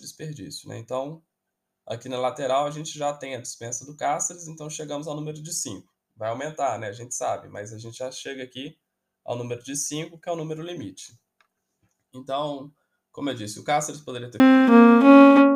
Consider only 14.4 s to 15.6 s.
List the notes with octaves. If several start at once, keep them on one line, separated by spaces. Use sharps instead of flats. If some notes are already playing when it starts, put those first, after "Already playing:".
Already playing: C4
A#3
C#4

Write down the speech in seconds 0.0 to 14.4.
desperdício. Né? Então, aqui na lateral, a gente já tem a dispensa do Cáceres, então chegamos ao número de 5. Vai aumentar, né? a gente sabe, mas a gente já chega aqui ao número de 5, que é o número limite. Então, como eu disse, o Cáceres poderia ter